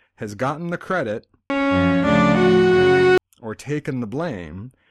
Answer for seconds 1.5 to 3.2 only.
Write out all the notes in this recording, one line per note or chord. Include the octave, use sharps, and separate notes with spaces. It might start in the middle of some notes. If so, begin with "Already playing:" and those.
Already playing: C#4 C#5
F#2 F3
D2 C#3 F3 D4 D5
A2 F3 F#4 F#5
F#2 C#3 F#3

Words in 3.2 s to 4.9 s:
or taken the blame,